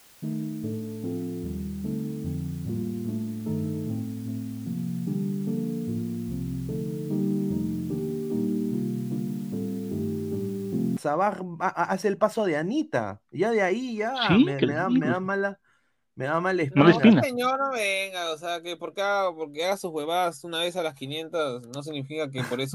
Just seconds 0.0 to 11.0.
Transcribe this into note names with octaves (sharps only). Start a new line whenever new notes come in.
D#3 A3 D#4
A2 A3 D4 A4
A2 F3 C4 F4 A4
D#2 D#3 G3
D3 A3 C4 D#4 A4
F2 D3 F3 C4
A2 G3 A#3 F4
A2 A3 D4
G2 D#3 A3 D#4 A4
A2 A3 C4
A2 A3 C4
C3 F3 A#3
D3 G3 D4 G4
D3 F3 A#3 D4 A4
A2 F3 A#3 F4
C2 C3 F3 C4
D3 F3 A3 D#4 A4
D3 G3 A#3 D#4 G4
F2 C3 F3 A3 D#4
D#3 A#3 D4 G4
A#2 G3 A#3 D#4 G4
C3 D#3 G3 A#3 F4
D3 G3 A#3 D4 F4
A2 G3 C4 F4 A4
G2 D#3 A3 D#4 G4
A2 G3 D4 G4
C3 F3 A3 C4 F4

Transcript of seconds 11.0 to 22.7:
Sabaj hace el paso de Anita. Ya de ahí ya Sí, me, me da, me da mala, me da mala espina. espina. señor, no venga, o sea, que porque porque haga sus huevadas una vez a las 500 no significa que por eso...